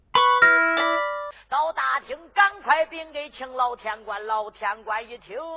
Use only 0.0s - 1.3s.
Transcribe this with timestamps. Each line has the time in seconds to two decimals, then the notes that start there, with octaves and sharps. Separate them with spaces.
0.15 B4 B5 C#6
0.42 E4 F6 A#6
0.77 D5 B5